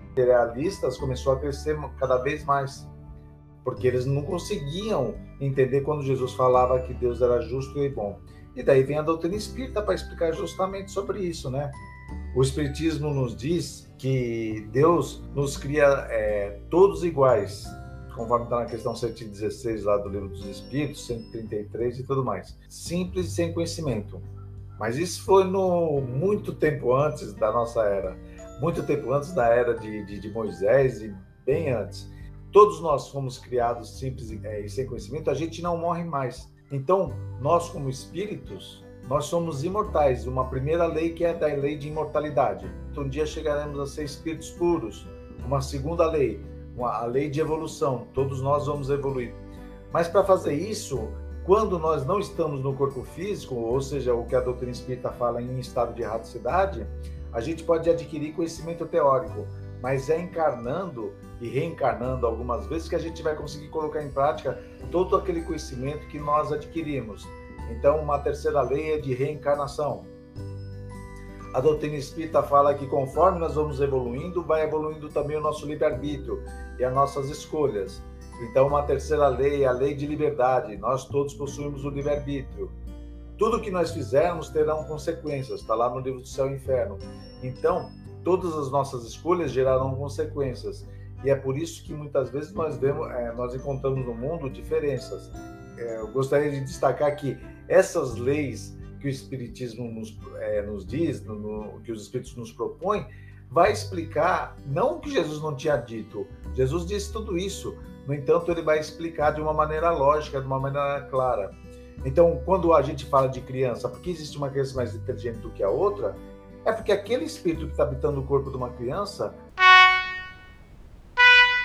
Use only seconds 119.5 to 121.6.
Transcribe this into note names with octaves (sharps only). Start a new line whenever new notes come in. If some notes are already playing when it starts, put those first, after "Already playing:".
F#4
B4